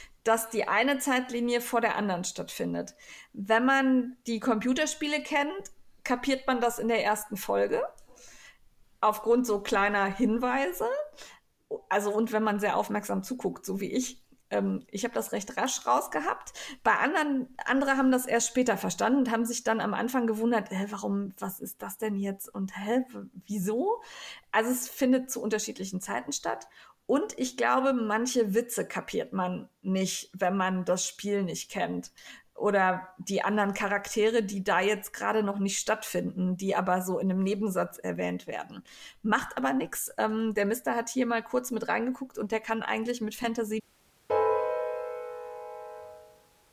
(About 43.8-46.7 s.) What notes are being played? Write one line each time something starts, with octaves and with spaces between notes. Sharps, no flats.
A4 B4 C5 D#5 G#5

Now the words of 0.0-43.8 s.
dass die eine Zeitlinie vor der anderen stattfindet. Wenn man die Computerspiele kennt, kapiert man das in der ersten Folge aufgrund so kleiner Hinweise. Also und wenn man sehr aufmerksam zuguckt, so wie ich, ähm, ich habe das recht rasch rausgehabt. Bei anderen, andere haben das erst später verstanden und haben sich dann am Anfang gewundert, hä, warum, was ist das denn jetzt und hä, wieso? Also es findet zu unterschiedlichen Zeiten statt. Und ich glaube, manche Witze kapiert man nicht, wenn man das Spiel nicht kennt oder die anderen Charaktere, die da jetzt gerade noch nicht stattfinden, die aber so in einem Nebensatz erwähnt werden. Macht aber nix. Ähm, der Mister hat hier mal kurz mit reingeguckt und der kann eigentlich mit Fantasy